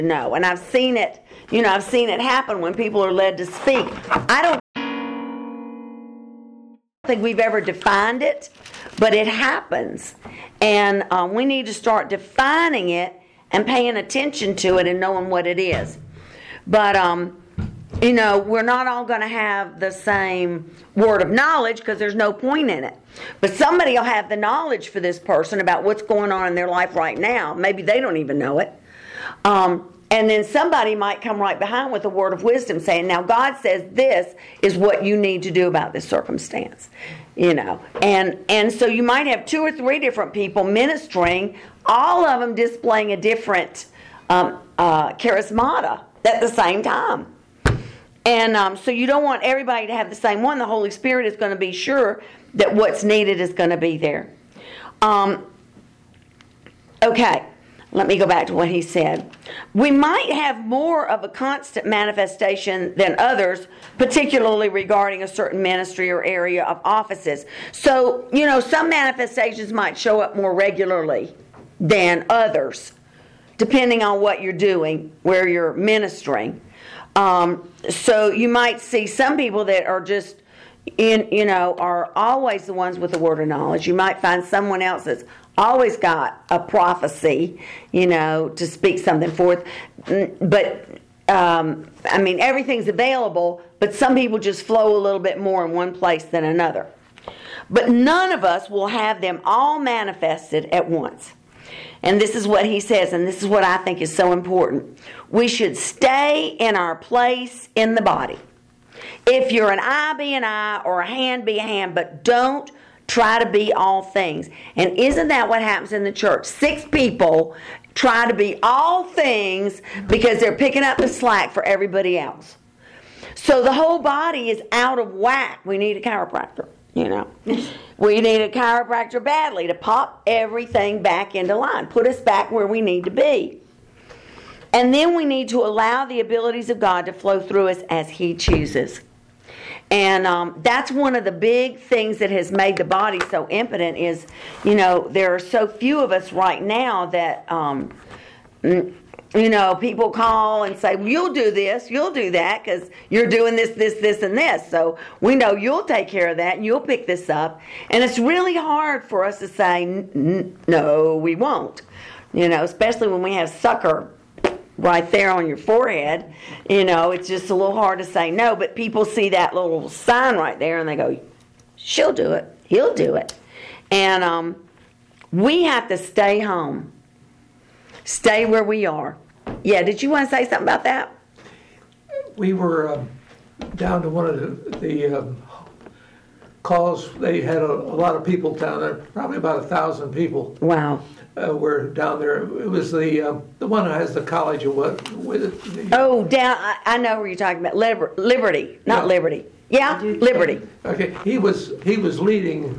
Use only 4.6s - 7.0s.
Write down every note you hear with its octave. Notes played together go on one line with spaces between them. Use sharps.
A#3 C#4 D4 A#4 B4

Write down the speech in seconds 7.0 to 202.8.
think we've ever defined it, but it happens. And um, we need to start defining it and paying attention to it and knowing what it is. But, um, you know, we're not all going to have the same word of knowledge because there's no point in it. But somebody will have the knowledge for this person about what's going on in their life right now. Maybe they don't even know it. Um, and then somebody might come right behind with a word of wisdom saying, Now God says this is what you need to do about this circumstance. You know. And and so you might have two or three different people ministering, all of them displaying a different um, uh, charismata at the same time. And um, so you don't want everybody to have the same one. The Holy Spirit is going to be sure that what's needed is going to be there. Um, okay, let me go back to what he said. We might have more of a constant manifestation than others, particularly regarding a certain ministry or area of offices. So, you know, some manifestations might show up more regularly than others, depending on what you're doing, where you're ministering. Um, so you might see some people that are just in, you know, are always the ones with the word of knowledge. You might find someone else that's always got a prophecy, you know, to speak something forth. But um, I mean, everything's available, but some people just flow a little bit more in one place than another. But none of us will have them all manifested at once. And this is what he says, and this is what I think is so important. We should stay in our place in the body. If you're an eye, be an eye, or a hand, be a hand, but don't try to be all things. And isn't that what happens in the church? Six people try to be all things because they're picking up the slack for everybody else. So the whole body is out of whack. We need a chiropractor, you know. We need a chiropractor badly to pop everything back into line, put us back where we need to be. And then we need to allow the abilities of God to flow through us as He chooses. And um, that's one of the big things that has made the body so impotent is, you know, there are so few of us right now that um, you know, people call and say, you'll do this, you'll do that, because you're doing this, this, this, and this. So we know you'll take care of that and you'll pick this up. And it's really hard for us to say, no, we won't. You know, especially when we have sucker right there on your forehead. You know, it's just a little hard to say no, but people see that little sign right there and they go, she'll do it, he'll do it. And um, we have to stay home stay where we are. Yeah, did you want to say something about that? We were um, down to one of the, the um, calls. They had a, a, lot of people down there, probably about a thousand people. Wow. uh, were down there. It was the um, the one that has the college of what with it. Oh, down, I, I know where you're talking about, Liber- Liberty, not Yeah. Liberty. Yeah, Liberty. Okay, he was he was leading